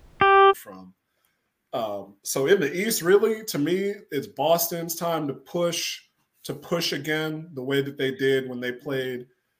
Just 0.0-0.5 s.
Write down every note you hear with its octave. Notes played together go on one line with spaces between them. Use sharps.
G4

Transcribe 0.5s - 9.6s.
from. Um, so in the East, really, to me, it's Boston's time to push to push again the way that they did when they played.